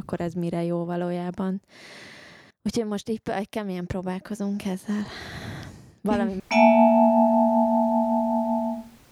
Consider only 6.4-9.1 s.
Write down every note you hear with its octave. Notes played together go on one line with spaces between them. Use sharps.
A3 A#3 E5 F#5 G#5 A5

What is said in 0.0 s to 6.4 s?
akkor ez mire jó valójában. Úgyhogy most így egy keményen próbálkozunk ezzel. Valami